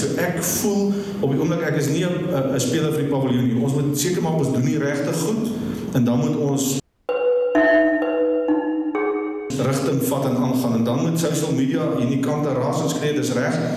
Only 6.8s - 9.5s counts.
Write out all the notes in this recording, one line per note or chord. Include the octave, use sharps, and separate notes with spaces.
B4
D#4 E5
B4
D#4
G#4